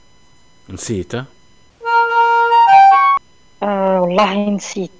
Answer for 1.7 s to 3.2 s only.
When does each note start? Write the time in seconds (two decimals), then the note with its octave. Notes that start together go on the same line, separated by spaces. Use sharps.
1.83 A#4
2.09 A#4
2.51 A#5
2.67 G5
2.92 C#6